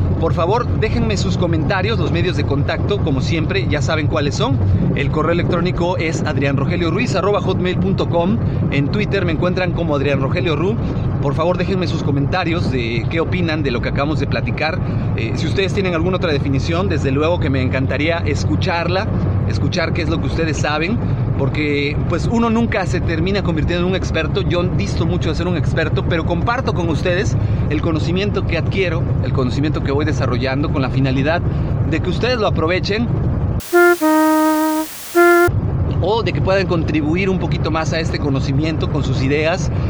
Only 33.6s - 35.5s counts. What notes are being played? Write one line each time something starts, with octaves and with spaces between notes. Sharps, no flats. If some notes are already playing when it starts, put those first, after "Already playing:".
F4
D#4
F4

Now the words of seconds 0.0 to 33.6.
Por favor, déjenme sus comentarios, los medios de contacto, como siempre, ya saben cuáles son. El correo electrónico es adrianrogelioruiz.com. En Twitter me encuentran como Adrián Rogelio Ru. Por favor, déjenme sus comentarios de qué opinan de lo que acabamos de platicar. Eh, si ustedes tienen alguna otra definición, desde luego que me encantaría escucharla, escuchar qué es lo que ustedes saben porque pues uno nunca se termina convirtiendo en un experto. Yo visto mucho de ser un experto, pero comparto con ustedes el conocimiento que adquiero, el conocimiento que voy desarrollando con la finalidad de que ustedes lo aprovechen